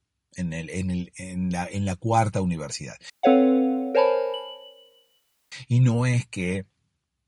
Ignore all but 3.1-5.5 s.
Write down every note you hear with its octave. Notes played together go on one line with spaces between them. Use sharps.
C4 A4 B4 C#5 F5 F#5
A#4 C5 C#5 G#5 A5 B5
F#7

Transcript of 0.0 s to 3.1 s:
en, el, en, el, en, la, en la cuarta universidad.